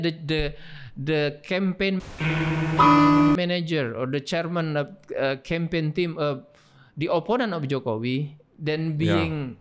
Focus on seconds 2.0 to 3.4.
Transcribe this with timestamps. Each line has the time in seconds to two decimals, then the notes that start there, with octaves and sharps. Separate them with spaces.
2.20 D#3 E3
2.79 D4 B5 C#6 D#6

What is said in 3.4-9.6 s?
manager or the chairman of uh, campaign team of the opponent of Jokowi then being